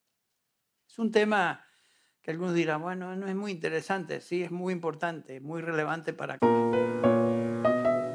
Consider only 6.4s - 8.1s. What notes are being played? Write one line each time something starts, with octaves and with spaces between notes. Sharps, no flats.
A#2 A#4
B4
A#2 C#5
B2 D#5
E5